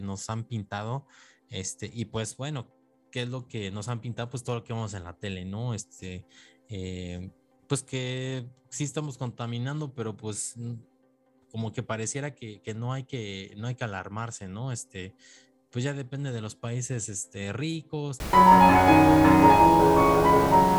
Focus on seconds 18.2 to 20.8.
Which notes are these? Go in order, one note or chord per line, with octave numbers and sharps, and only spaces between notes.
F#3 B5
A#5
F#2
G#5
F#2
F#5
D#3 G#5
D#3
F#2
C#2 A#5
G#5
E3 A#5
C#2
C#2 C#6
C#2
B5
C#2
F#3 A#5